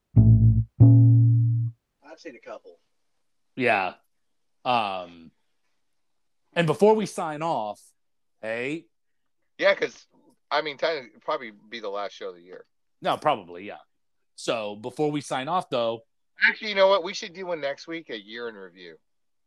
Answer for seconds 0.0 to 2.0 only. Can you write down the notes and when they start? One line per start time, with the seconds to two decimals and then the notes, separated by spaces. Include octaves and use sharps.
0.16 A#1 A2
0.80 A#2 C#4